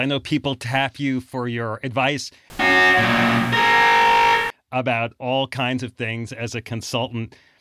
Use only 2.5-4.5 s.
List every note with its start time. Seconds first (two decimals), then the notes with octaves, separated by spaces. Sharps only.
2.60 C#4 F#4
2.98 B1 A#2
3.53 G#4 A#4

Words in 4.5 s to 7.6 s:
about all kinds of things as a consultant.